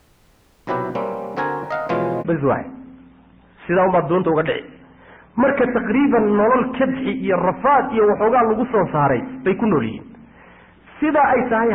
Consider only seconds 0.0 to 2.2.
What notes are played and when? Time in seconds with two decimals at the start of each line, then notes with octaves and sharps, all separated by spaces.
0.67 B1 C3 F#3 E4 G4 B4
0.95 G3 A#3 C4 C#4
1.37 D3 C4 F#4 A#4 G#5 A#5
1.70 D#5 F5 F#5
1.89 B2 E3 F3 G#3 C#4 F4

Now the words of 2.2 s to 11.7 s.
bas waay sidaa unbaad doonta uga dhici. Marka taqriiban nolol kadxi iyo rafaad iyo waxoogaa lagu soo saaray bay ku nool yihiin. Sidaa ay tahay